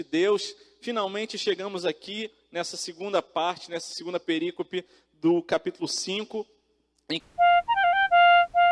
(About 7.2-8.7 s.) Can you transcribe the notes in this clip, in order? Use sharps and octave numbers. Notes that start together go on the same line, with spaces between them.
F5
A#5
G5
F5
G5
F5
F5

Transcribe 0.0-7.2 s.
de Deus, finalmente chegamos aqui nessa segunda parte, nessa segunda perícope do capítulo 5, em